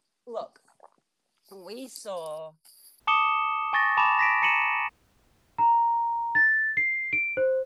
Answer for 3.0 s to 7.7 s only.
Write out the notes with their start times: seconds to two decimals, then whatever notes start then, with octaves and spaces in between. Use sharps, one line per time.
3.07 A5 D6 D#6 C#7 E7 G7
3.73 G#5 C#6 A6 A#6
3.97 G#5 A5 B5 D6 E7 F7
4.19 A#6 B6 D7
4.42 A#5 C#7 D#7 E7 F#7
5.58 A#5
6.35 A6
6.77 C7
7.13 D7
7.37 C5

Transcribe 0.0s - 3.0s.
look, we saw